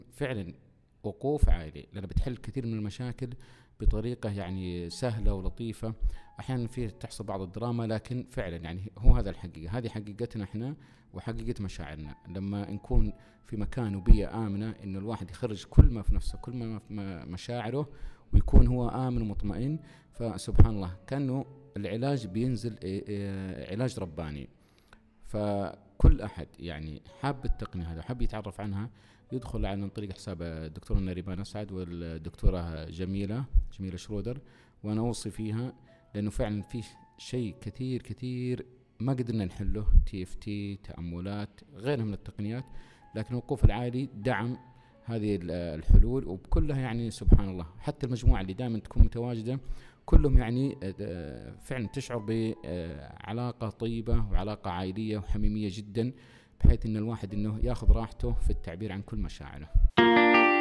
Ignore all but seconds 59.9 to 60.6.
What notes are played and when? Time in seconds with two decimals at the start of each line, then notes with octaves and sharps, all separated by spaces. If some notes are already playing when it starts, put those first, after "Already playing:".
59.98 A#3 F4
60.16 D4
60.34 G4